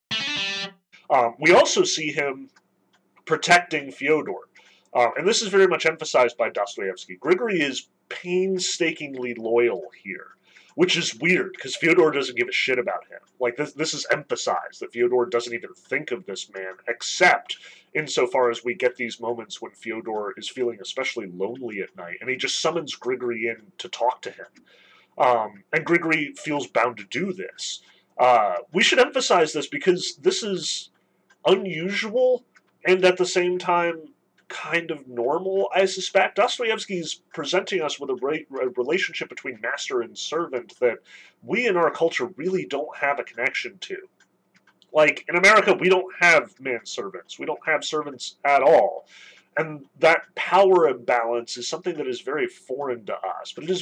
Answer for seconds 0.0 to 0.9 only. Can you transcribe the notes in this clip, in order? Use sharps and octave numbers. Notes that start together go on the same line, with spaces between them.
A3
C#4
D4
G3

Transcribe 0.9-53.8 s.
um, we also see him protecting Fyodor. Uh, and this is very much emphasized by Dostoevsky. Grigory is painstakingly loyal here, which is weird because Fyodor doesn't give a shit about him. Like this, this is emphasized that Fyodor doesn't even think of this man, except insofar as we get these moments when Fyodor is feeling especially lonely at night, and he just summons Grigory in to talk to him. Um, and Grigory feels bound to do this. Uh, we should emphasize this because this is unusual and at the same time kind of normal, I suspect. Dostoevsky's presenting us with a, a, relationship between master and servant that we in our culture really don't have a connection to. Like, in America, we don't have man servants. We don't have servants at all. And that power imbalance is something that is very foreign to us, but it is